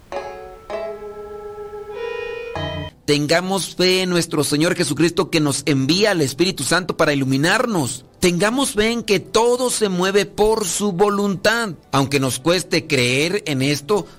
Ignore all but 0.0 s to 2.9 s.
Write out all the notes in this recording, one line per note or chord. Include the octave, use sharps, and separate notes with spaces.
F#3 G#4 A4
G#3 G#4 E5
A#4 B4
F2 D3 E4 G#4 D#5 B5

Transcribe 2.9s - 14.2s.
Tengamos fe en nuestro Señor Jesucristo que nos envía al Espíritu Santo para iluminarnos. Tengamos fe en que todo se mueve por su voluntad. Aunque nos cueste creer en esto,